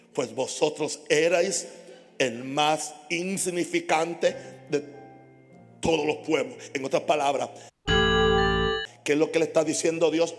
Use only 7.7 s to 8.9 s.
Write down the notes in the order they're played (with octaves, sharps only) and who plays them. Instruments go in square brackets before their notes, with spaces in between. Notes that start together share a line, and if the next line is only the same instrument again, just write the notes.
[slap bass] A1 F#2 [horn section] G4 [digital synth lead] A4 [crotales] G#6 F#7
[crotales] A6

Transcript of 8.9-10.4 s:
¿qué es lo que le está diciendo Dios?